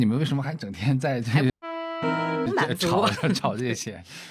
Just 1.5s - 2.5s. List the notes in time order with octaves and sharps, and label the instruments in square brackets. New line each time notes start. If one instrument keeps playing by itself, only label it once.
[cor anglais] E4
[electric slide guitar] E3 C4 D#4 [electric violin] A#4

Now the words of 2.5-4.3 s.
吵吵这些？